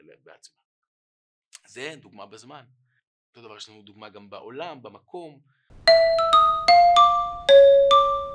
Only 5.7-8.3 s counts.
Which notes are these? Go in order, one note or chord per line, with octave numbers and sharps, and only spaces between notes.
E5
E6
D#6
F5
D6
C#5
D6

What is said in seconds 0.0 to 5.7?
בעצמה. זה דוגמה בזמן. אותו דבר יש לנו דוגמה גם בעולם, במקום,